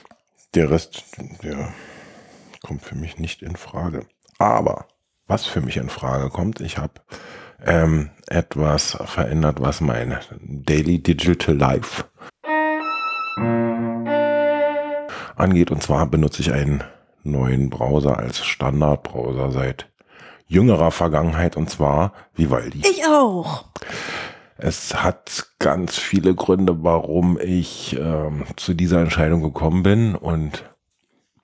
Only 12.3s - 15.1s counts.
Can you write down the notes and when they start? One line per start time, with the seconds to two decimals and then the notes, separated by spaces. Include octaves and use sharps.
12.45 D#4
12.84 E6
13.38 A#2
14.08 D4